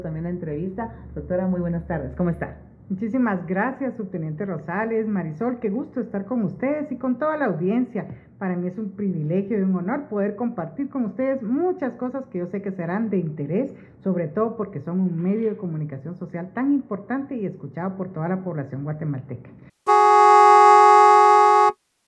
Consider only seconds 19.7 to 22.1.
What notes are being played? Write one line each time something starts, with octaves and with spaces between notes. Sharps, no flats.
F#4 G#4